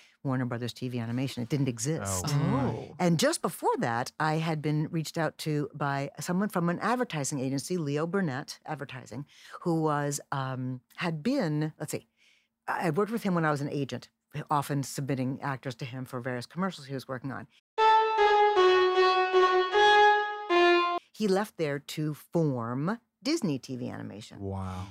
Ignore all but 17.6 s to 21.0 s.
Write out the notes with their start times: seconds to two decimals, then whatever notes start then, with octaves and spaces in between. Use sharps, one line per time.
17.79 A4
18.18 G#4
18.56 F#4
18.96 F#4
19.34 F#4
19.73 G#4
20.50 F4